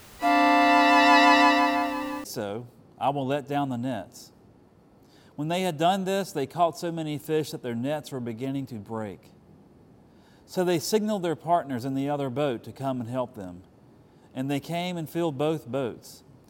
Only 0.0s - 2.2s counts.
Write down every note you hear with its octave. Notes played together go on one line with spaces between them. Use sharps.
C4 D4 F5 A5 B5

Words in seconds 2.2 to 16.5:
so, I will let down the nets. When they had done this, they caught so many fish that their nets were beginning to break. So they signaled their partners in the other boat to come and help them. And they came and filled both boats,